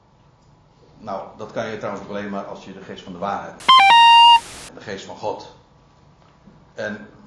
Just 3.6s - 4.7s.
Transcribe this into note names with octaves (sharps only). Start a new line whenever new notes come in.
C6
G5
A#5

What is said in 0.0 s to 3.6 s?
Nou, dat kan je trouwens ook alleen maar als je de geest van de waarheid